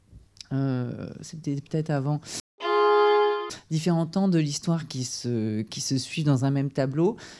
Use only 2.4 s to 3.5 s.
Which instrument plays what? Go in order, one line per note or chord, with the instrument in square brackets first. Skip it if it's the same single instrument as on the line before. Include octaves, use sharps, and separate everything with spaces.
[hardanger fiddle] F4 [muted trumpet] G#4